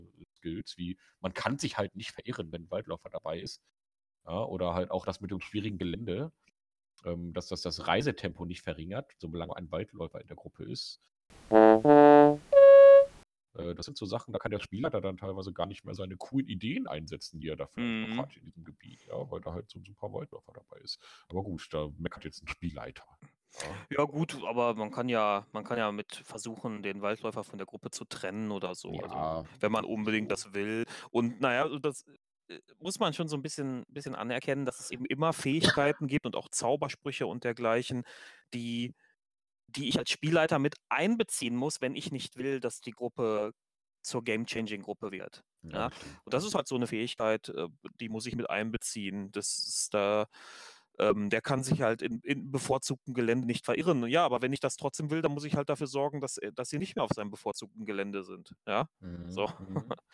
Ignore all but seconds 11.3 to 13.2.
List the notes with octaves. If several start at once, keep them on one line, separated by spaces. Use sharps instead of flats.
A2
D3
C#5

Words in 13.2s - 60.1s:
Äh, das sind so Sachen, da kann der Spieler da dann teilweise gar nicht mehr seine coolen Ideen einsetzen, die er dafür mhm. hat in diesem Gebiet, ja, weil da halt so ein super Waldläufer dabei ist. Aber gut, da meckert jetzt ein Spielleiter. Ja. ja. gut, aber man kann ja, man kann ja mit versuchen, den Waldläufer von der Gruppe zu trennen oder so. Ja. Also, wenn man unbedingt das will. Und naja, das äh, muss man schon so ein bisschen, bisschen anerkennen, dass es eben immer Fähigkeiten gibt und auch Zaubersprüche und dergleichen, die die ich als Spielleiter mit einbeziehen muss, wenn ich nicht will, dass die Gruppe zur Game-Changing-Gruppe wird. Ja, Und das ist halt so eine Fähigkeit, äh, die muss ich mit einbeziehen. Das ist da, ähm, der kann sich halt in, in, bevorzugtem Gelände nicht verirren. Ja, aber wenn ich das trotzdem will, dann muss ich halt dafür sorgen, dass, dass sie nicht mehr auf seinem bevorzugten Gelände sind. Ja, mhm. so. Mhm.